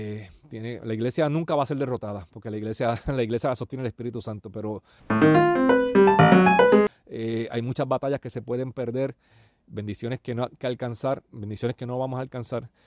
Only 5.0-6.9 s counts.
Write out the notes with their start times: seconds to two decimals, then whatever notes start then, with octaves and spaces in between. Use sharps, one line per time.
5.10 A2
5.22 D#3
5.34 F4
5.55 C4
5.69 B4
5.95 G3
6.07 A5
6.19 A1
6.32 F#3
6.46 G#5
6.59 B4
6.72 G#3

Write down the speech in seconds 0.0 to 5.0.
tiene, la iglesia nunca va a ser derrotada, porque la iglesia, la iglesia la sostiene el Espíritu Santo, pero